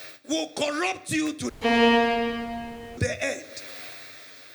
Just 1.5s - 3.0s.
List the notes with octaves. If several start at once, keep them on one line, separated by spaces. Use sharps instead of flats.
A#3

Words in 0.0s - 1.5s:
will corrupt you to